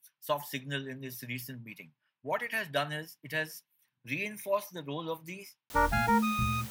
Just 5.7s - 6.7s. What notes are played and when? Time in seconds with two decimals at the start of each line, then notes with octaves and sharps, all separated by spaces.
5.75 D#1 D4 A#4
5.92 A#2 A#3 F5 G#5
6.07 A3 A#4
6.22 D#6
6.38 D2 A#2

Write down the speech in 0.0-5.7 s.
soft signal in this recent meeting. What it has done is it has reinforced the role of the